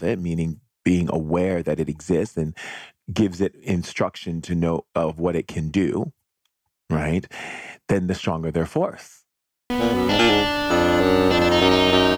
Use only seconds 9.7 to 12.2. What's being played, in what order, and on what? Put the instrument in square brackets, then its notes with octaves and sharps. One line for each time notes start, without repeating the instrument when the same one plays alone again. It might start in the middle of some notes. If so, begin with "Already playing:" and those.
Already playing: [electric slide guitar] B3
[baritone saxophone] A#2
F#2
[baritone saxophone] G#2 [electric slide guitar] D4
[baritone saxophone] A#2
G#2
F2
F#2
[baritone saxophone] F2 [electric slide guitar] D4
[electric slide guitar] D4
D#4
[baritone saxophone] F#2
[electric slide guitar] D#4
[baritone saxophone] F#2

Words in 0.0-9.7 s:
it, meaning being aware that it exists and gives it instruction to know of what it can do, right? Then the stronger their force.